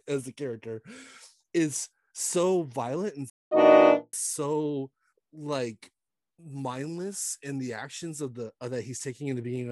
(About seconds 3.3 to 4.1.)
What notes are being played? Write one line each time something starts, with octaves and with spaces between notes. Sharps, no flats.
A#2 E3 D4 D#4 F#4 D#5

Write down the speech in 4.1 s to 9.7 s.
so like mindless in the actions of the uh, that he's taking in the beginning